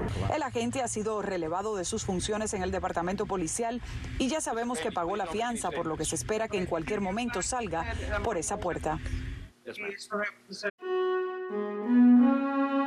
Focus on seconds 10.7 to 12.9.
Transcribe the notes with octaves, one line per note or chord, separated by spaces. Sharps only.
F#4
G#3
B3
C#4